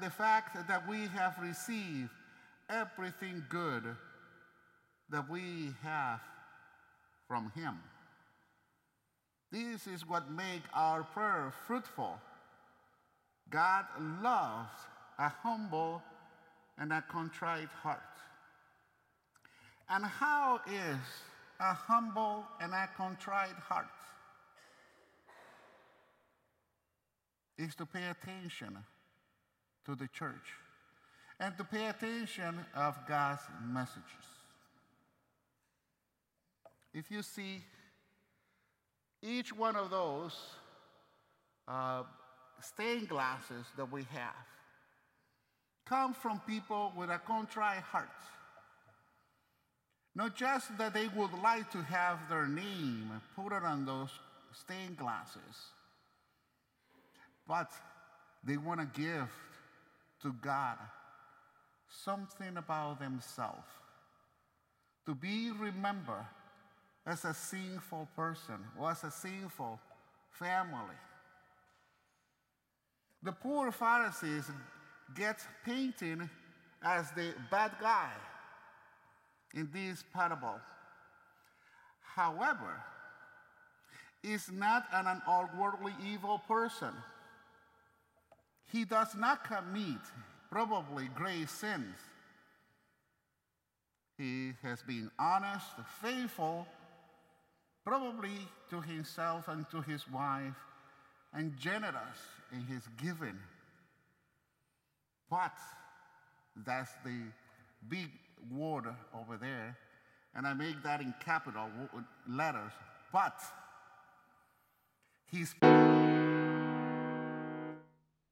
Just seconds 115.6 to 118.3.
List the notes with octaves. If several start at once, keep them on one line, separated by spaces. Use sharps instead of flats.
D#3 B3 F#4 A4 B4